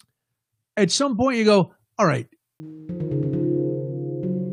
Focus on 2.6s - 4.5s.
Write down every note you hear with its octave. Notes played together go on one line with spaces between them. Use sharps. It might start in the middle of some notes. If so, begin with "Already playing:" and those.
Already playing: D#3
F3
D#3
C#3
D#3
F3
F#3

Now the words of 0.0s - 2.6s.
At some point, you go, all right.